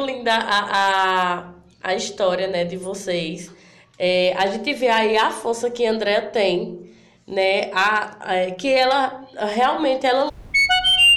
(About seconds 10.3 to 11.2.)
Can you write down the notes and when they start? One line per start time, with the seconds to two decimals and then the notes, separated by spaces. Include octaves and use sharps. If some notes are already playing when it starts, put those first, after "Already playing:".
10.54 C#7
10.69 F#5
10.84 G7
10.98 F7